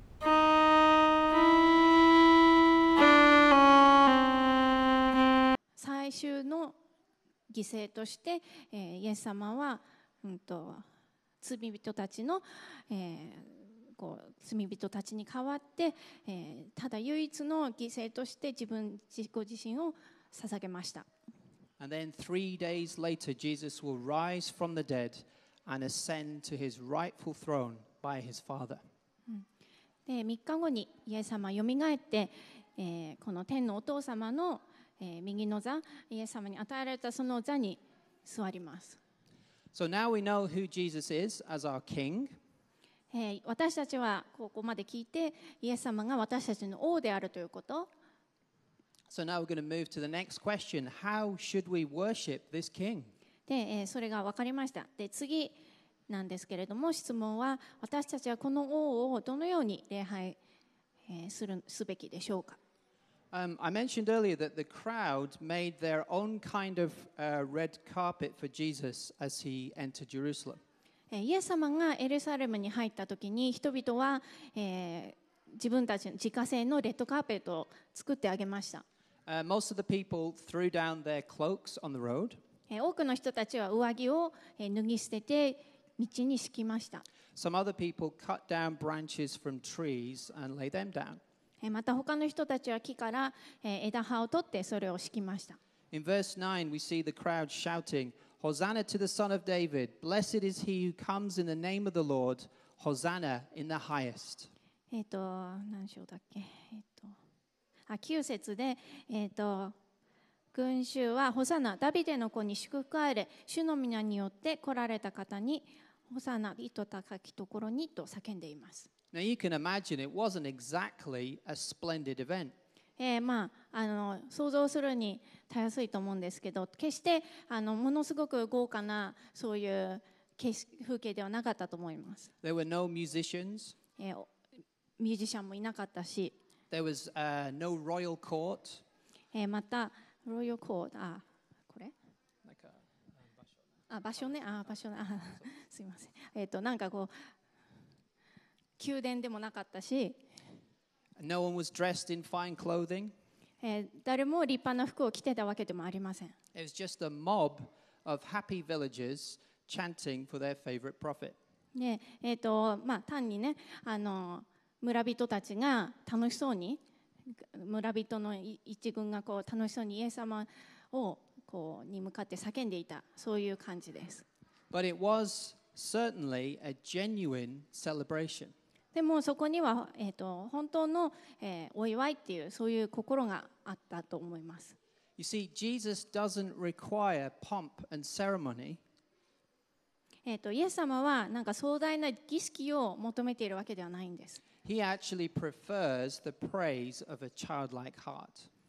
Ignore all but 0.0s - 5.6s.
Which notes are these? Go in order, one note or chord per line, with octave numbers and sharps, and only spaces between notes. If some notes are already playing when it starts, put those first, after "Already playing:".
D#4
E4
D4
C#4
C4
C4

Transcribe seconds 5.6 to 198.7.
最終の犠牲として、えーイエス様は、うん、と罪人たちの、えーこう罪人たちに代わって、えーただ唯一の犠牲として自分自己自身を捧げました。And then three days later, Jesus will rise from the dead and ascend to his rightful throne by his Father. で3日後にイエス様はよみがえって、えーこの天のお父様の、えー右の座イエス様に与えられたその座に座ります。So now we know who Jesus is as our King. えー私たちはここまで聞いてイエス様が私たちの王であるということ So now we're going to move to the next question How should we worship this King? で、えーそれが分かりましたで次なんですけれども質問は私たちはこの王をどのように礼拝、えーするすべきでしょうか Um, I mentioned earlier that the crowd made their own kind of uh, red carpet for Jesus as he entered Jerusalem. イエス様がエルサレムに入った時に人々は、えー、自分たちの自家製のレッドカーペットを作ってあげました。Uh, most of the people threw down their cloaks on the road. 多くの人たちは上着を脱ぎ捨てて道に敷きました。Some other people cut down branches from trees and lay them down. えーまた他の人たちは木から、えー枝葉を取ってそれを敷きました In verse 9, we see the crowd shouting, Hosanna to the Son of David! Blessed is he who comes in the name of the Lord! Hosanna in the highest. えっ、と何章だっけえっ、と あ9節でえっ、と 群衆はホサナダビデの子に祝福あれ主の皆によって来られた方に ホサナ糸高きところにと叫んでいます Now you can imagine it wasn't exactly a splendid event. えーまあ、あの想像するにたやすいと思うんですけど決してあのものすごく豪華なそういう 景色風景ではなかったと思います、There were no musicians, えー ミュージシャンもいなかったし、there was uh, no royal court. えーまたロイヤルコードあこれ？Like a, あ場所ね。あ場所ね。あすいません。えっ、となんかこう宮殿でもなかったし、no、one was 誰も立派な服を着てたわけでもありません。単にねあの村人たちが楽しそうに村人の一軍がこう楽しそうにイエス様をこうに向かって叫んでいたそういう感じです。But it was certainly a genuine celebration. でもそこには、えー、と本当の、えーお祝いっていうそういう心があったと思います。You see, Jesus doesn't require pomp and ceremony. えー、とイエス様はなんか壮大な儀式を求めているわけではないんです。He actually prefers the praise of a childlike heart.